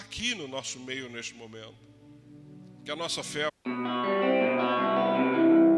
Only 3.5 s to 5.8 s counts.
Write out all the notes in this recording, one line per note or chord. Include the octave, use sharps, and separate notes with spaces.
B2
F#4
G3
C4
B2
F#4
C2
B3
C3
E3
C2